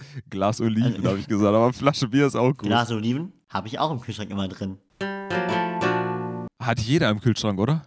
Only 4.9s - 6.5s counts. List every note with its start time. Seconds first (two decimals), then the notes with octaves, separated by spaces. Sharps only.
5.01 G3
5.30 F3 F#3 A#3
5.49 F3 A3 E4
5.81 A#2 F3 D4 F#4